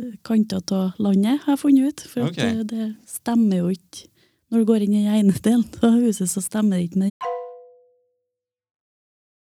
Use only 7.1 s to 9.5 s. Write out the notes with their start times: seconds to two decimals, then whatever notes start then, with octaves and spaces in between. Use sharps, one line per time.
7.21 B4 F5 F#5 B5 C6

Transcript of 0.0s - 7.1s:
kanter av landet, har jeg funnet ut. For okay. at eh, det stemmer jo ikke når du går inn i den ene delen av huset, så stemmer det ikke med